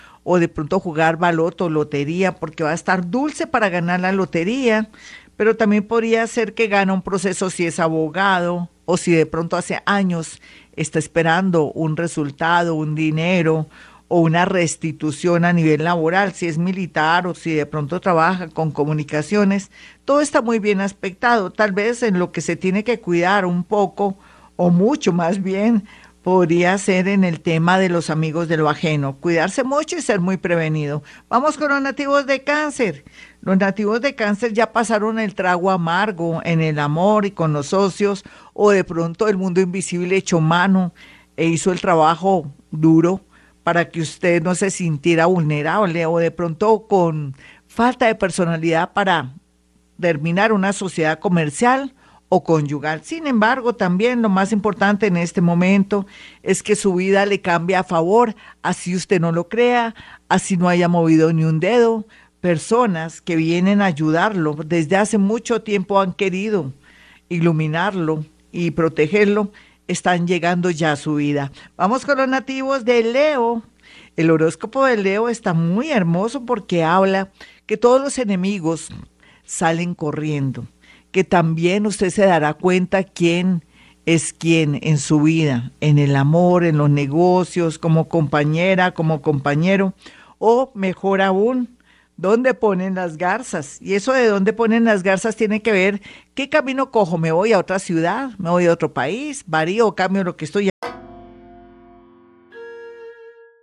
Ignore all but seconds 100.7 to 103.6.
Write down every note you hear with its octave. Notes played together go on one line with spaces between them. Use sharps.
G1 F2 A2 F3 B3 E4 F#4 F5
A#4 G#6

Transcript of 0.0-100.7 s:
o de pronto jugar baloto, lotería, porque va a estar dulce para ganar la lotería, pero también podría ser que gane un proceso si es abogado o si de pronto hace años está esperando un resultado, un dinero o una restitución a nivel laboral, si es militar o si de pronto trabaja con comunicaciones, todo está muy bien aspectado. Tal vez en lo que se tiene que cuidar un poco o mucho más bien podría ser en el tema de los amigos de lo ajeno, cuidarse mucho y ser muy prevenido. Vamos con los nativos de cáncer. Los nativos de cáncer ya pasaron el trago amargo en el amor y con los socios o de pronto el mundo invisible hecho mano e hizo el trabajo duro para que usted no se sintiera vulnerable o de pronto con falta de personalidad para terminar una sociedad comercial o conyugal. Sin embargo, también lo más importante en este momento es que su vida le cambie a favor, así usted no lo crea, así no haya movido ni un dedo. Personas que vienen a ayudarlo desde hace mucho tiempo han querido iluminarlo y protegerlo están llegando ya a su vida. Vamos con los nativos de Leo. El horóscopo de Leo está muy hermoso porque habla que todos los enemigos salen corriendo, que también usted se dará cuenta quién es quién en su vida, en el amor, en los negocios, como compañera, como compañero, o mejor aún, dónde ponen las garzas. Y eso de dónde ponen las garzas tiene que ver qué camino cojo. Me voy a otra ciudad, me voy a otro país, varío cambio lo que estoy